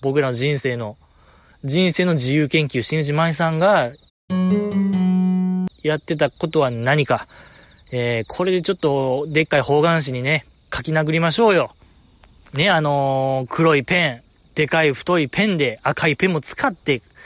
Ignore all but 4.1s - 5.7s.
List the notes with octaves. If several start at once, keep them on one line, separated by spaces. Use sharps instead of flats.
F#3
G#3
G3
F#3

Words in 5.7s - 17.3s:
やってたことは何か。えー、これでちょっと、でっかい方眼紙にね、書き殴りましょうよ。ね、あのー、黒いペン、でかい太いペンで赤いペンも使って、